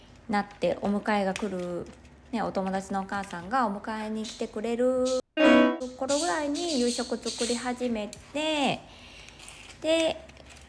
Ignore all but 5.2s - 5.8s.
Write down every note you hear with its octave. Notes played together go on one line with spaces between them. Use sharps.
B3 C#4 D#4 E4